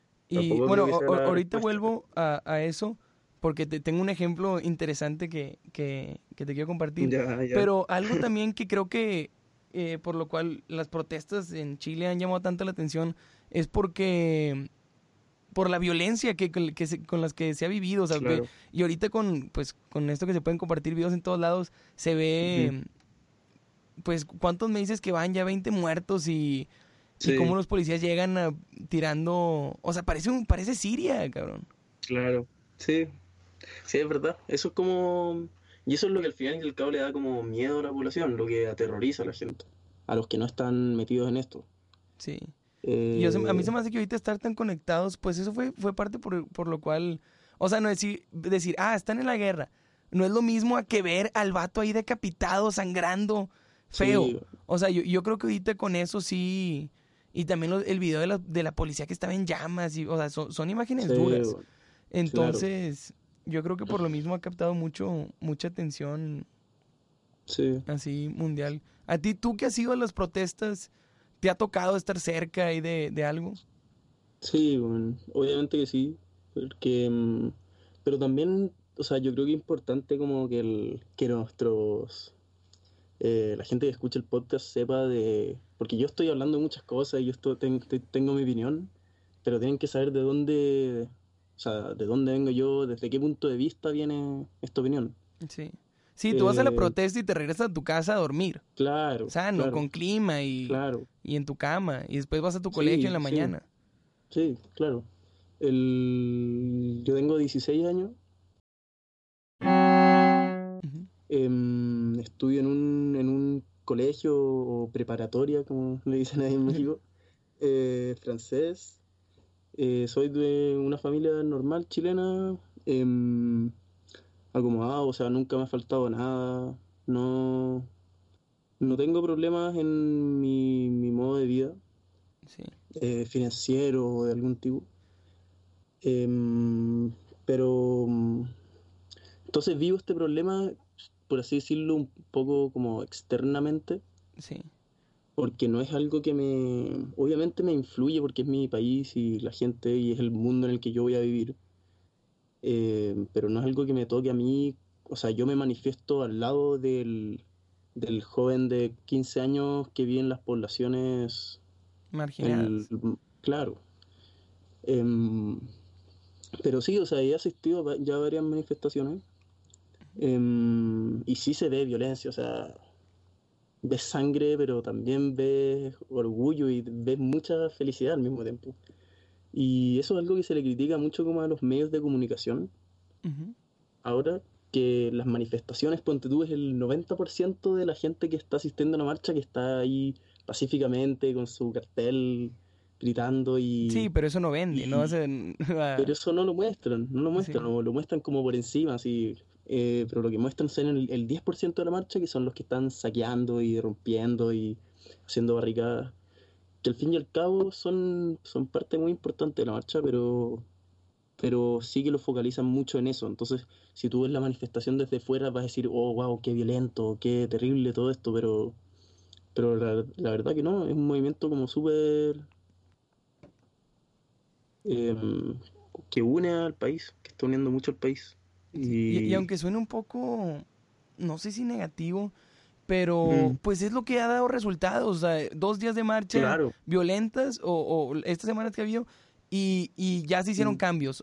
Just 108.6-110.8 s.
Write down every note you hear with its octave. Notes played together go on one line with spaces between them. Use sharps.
F#3 C4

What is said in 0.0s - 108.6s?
Y bueno, ahorita vuelvo a, a eso porque te tengo un ejemplo interesante que, que, te quiero compartir. Pero algo también que creo que eh, por lo cual las protestas en Chile han llamado tanto la atención es porque por la violencia que, con las que se ha vivido, y ahorita con pues con esto que se pueden compartir videos en todos lados se ve pues cuántos me dices que van ya 20 muertos y y cómo los policías llegan tirando, o sea, parece un parece Siria, cabrón. Claro. Sí, Sí, es verdad. Eso es como. Y eso es lo que al final y al cabo le da como miedo a la población, lo que aterroriza a la gente, a los que no están metidos en esto. Sí. Y a mí se me hace que ahorita estar tan conectados, pues eso fue, fue parte por, por lo cual. O sea, no decir, decir, ah, están en la guerra. No es lo mismo a que ver al vato ahí decapitado, sangrando, feo. O sea, yo, yo creo que ahorita con eso sí. Y también el video de la, de la policía que estaba en llamas, y, o sea, son, imágenes duras. Entonces, yo creo que por lo mismo ha captado mucho, mucha atención. Sí. Así mundial. ¿A ti, tú que has ido a las protestas, te ha tocado estar cerca ahí de, de algo? Sí, bueno, obviamente que sí. Porque, mm, pero también, o sea, yo creo que es importante como que, el, que nuestros. Eh, la gente que escucha el podcast sepa de. Porque yo estoy hablando de muchas cosas y yo estoy, tengo mi opinión, pero tienen que saber de dónde o sea, ¿de dónde vengo yo? ¿Desde qué punto de vista viene esta opinión? Sí. Sí, tú vas a la eh, protesta y te regresas a tu casa a dormir. Claro. Sano, con clima y, claro. y en tu cama. Y después vas a tu colegio en la mañana. Sí, claro. El... Yo tengo 16 años.